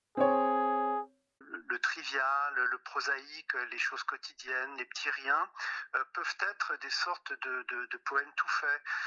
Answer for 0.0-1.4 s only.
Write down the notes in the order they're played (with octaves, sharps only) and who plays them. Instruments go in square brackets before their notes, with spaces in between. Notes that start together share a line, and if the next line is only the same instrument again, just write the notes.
[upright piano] C4 C#5 [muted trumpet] G#4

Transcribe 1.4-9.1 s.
le, trivial, le prosaïque, les choses quotidiennes, les petits riens euh, peuvent être des sortes de, de, poèmes tout faits,